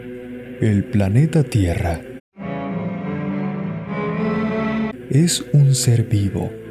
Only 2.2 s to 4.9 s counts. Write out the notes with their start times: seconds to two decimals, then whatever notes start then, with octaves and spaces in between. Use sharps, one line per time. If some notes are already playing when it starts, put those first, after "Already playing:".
2.38 E2 C#3 E3 G3
2.67 A2 F3 G3
2.97 F2 D3 F3
3.28 D2 D3 F#3
3.56 A2 E3 G3
3.86 F2 C#3 E3 G3 G#3
4.15 F2 D3 F3 A3
4.46 D2 C#3 F#3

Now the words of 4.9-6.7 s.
es un ser vivo